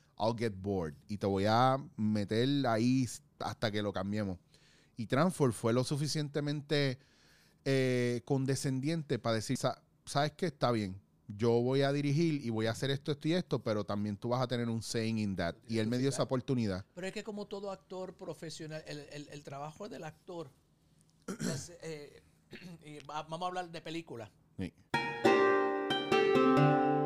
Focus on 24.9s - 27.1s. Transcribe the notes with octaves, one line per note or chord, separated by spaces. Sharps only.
A#4 G#5
D4 G4 A#4 C5
G5
G4 A4 G5
C4
D3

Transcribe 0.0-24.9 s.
I'll get bored. Y te voy a meter ahí hasta que lo cambiemos. Y Transform fue lo suficientemente eh, condescendiente para decir, "Sa- ¿sabes qué? Está bien. Yo voy a dirigir y voy a hacer esto, esto y esto, pero también tú vas a tener un saying in that. Y él me dio esa oportunidad. Pero es que como todo actor profesional, el, el- el trabajo del actor, es, eh, y vamos a hablar de películas, Sí.